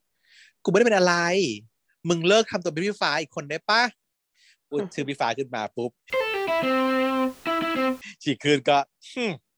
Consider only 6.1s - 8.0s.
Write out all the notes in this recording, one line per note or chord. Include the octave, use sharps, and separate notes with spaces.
C5
A4
G4
E4
C4
E4
E4
C4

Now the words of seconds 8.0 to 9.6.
ฉีกคืนก็